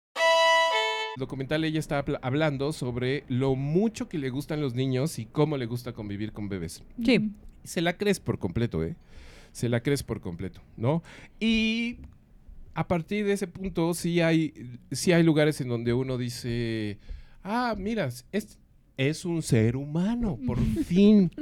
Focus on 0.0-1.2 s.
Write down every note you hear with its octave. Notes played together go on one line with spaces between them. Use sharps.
E5 B5
A4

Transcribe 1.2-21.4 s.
documental ella está habla- hablando sobre lo mucho que le gustan los niños y cómo le gusta convivir con bebés. Sí. se la crees por completo, ¿eh? Se la crees por completo, ¿no? Y a partir de ese punto sí hay, sí hay lugares en donde uno dice, ah, mira, es, es un ser humano, por fin,